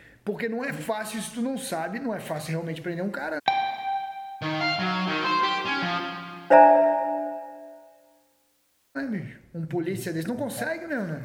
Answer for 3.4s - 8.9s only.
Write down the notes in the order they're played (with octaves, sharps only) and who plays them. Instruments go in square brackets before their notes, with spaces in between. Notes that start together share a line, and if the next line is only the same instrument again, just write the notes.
[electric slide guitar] G5
[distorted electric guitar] D#3
F5
F#3
D#3
C5
G4
C#4
F3
[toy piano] D4 C5 D5 E5 G#5 A#5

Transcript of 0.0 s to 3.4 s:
Porque não é fácil, se tu não sabe, não é fácil realmente prender um cara,